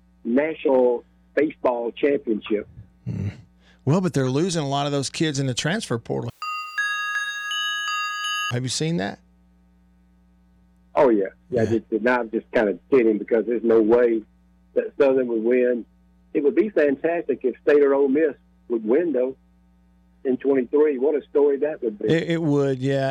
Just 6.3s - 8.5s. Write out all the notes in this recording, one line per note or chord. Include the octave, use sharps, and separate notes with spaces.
D#6
G#6
G#6
F#7
D#6
F#7